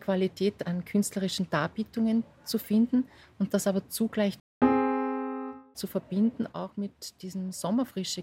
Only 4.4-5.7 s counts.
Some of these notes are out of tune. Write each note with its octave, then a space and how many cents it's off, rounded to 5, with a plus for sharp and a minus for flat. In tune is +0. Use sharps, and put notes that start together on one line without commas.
C4 +0 G#4 +0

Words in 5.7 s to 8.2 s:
zu verbinden, auch mit diesem sommerfrische